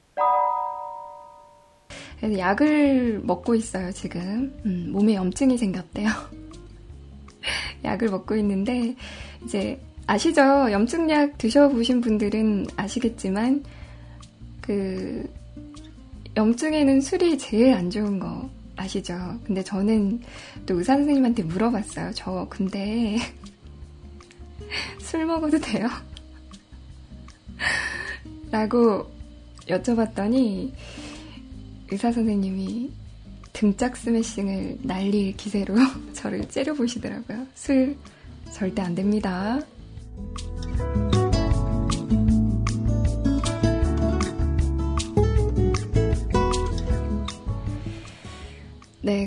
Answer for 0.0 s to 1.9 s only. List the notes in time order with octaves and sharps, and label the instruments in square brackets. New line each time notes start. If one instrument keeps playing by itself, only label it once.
[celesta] D5 F#5 A#5 B5 D#6